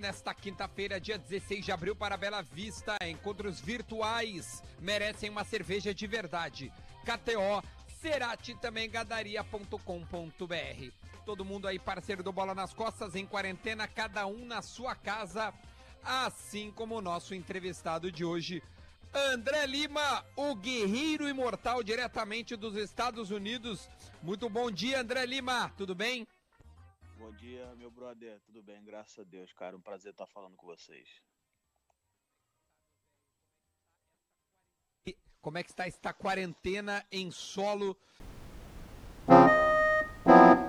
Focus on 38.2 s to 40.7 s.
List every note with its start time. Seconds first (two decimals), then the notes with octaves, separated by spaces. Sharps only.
39.29 C#3 F3 C4
39.46 D#5
40.27 F3 F#3 B3 C4 E4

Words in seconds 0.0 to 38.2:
Nesta quinta-feira, dia 16 de abril, para Bela Vista. Encontros virtuais merecem uma cerveja de verdade. KTO, Cerati também gadaria.com.br. Todo mundo aí, parceiro do Bola nas Costas, em quarentena, cada um na sua casa. Assim como o nosso entrevistado de hoje, André Lima, o guerreiro imortal diretamente dos Estados Unidos. Muito bom dia, André Lima. Tudo bem? Bom dia, meu brother. Tudo bem? Graças a Deus, cara. Um prazer estar falando com vocês. Como é que está esta quarentena em solo